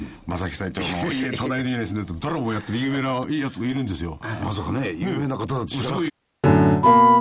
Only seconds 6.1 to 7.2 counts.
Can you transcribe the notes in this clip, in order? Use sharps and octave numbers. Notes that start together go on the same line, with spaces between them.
F#2 A2 D3
B2 A#3 B5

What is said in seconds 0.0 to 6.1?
正木隊長の 家隣にですね、ドラゴンやってる有名ないいやつがいるんですよ。まさかね、有名な方だと知らなくて。